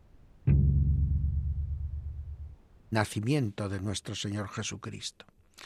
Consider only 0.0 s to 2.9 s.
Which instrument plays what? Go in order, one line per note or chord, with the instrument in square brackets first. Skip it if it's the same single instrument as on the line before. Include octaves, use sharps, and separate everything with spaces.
[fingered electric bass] D#1 C#2 F#2 C#3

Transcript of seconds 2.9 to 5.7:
nacimiento de nuestro Señor Jesucristo.